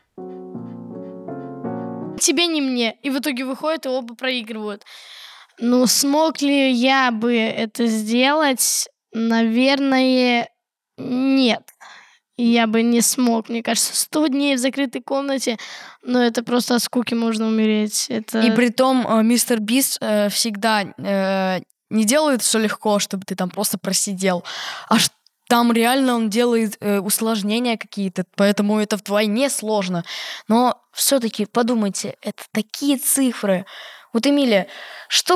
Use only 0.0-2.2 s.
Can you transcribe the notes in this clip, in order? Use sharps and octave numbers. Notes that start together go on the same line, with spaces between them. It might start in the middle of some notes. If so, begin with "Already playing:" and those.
F#3 C4 F#4 A4
A#2 F3 C4
F#3 A3 C#4
C#3 A3 C4 F4
A#2 F3 A#3 C#4 F#4
D#3 F#3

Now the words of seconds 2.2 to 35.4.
тебе, ни мне. И в итоге выходит, и оба проигрывают. Ну, смог ли я бы это сделать? Наверное, нет. Я бы не смог. Мне кажется, 100 дней в закрытой комнате, но это просто от скуки можно умереть. Это... И при том э, мистер Бист э, всегда э, не делает все легко, чтобы ты там просто просидел, а там реально он делает э, усложнения какие-то, поэтому это вдвойне сложно. Но все-таки подумайте, это такие цифры. Вот, Эмилия, что